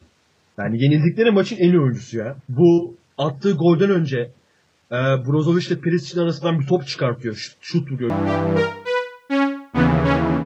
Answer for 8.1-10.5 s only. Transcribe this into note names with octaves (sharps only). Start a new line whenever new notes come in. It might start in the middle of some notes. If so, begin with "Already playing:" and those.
Already playing: G2 E3
G4
A#4
B4
C#4
D#2 C#3 E3 B3
C#4